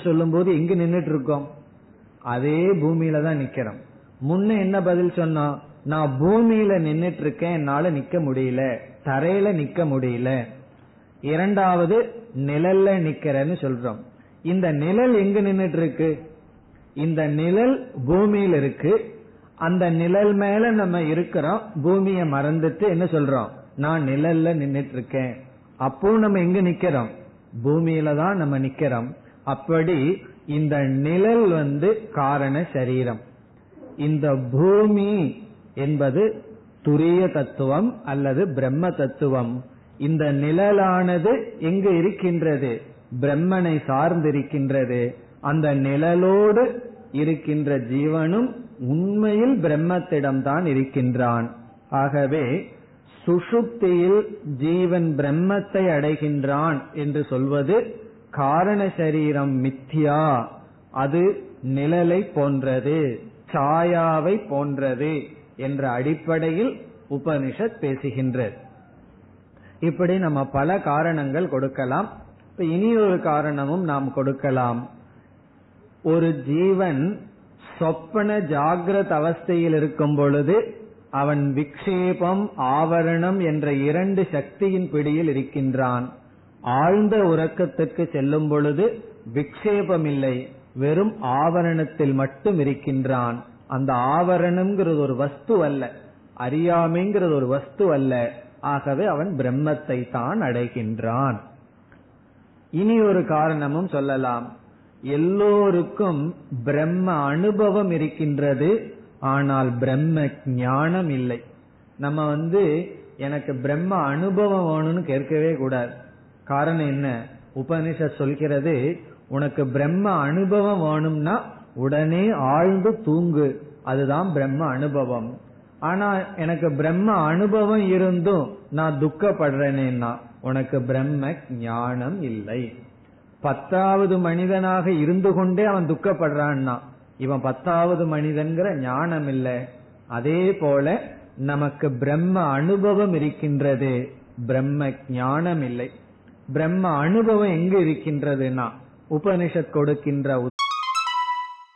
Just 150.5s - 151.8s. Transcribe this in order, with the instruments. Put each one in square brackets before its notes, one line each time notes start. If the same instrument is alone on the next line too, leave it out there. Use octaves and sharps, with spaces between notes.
[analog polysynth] C#6
D#6
C6
E6
B5